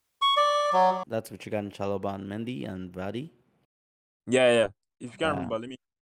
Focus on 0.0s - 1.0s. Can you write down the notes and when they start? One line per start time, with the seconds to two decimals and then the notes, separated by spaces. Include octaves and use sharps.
0.22 C#6
0.37 D5
0.73 F#3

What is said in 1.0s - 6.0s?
That's what you got in Chalobah and Mendy and Vardy. Yeah, yeah. If you can't Yeah. remember, let me.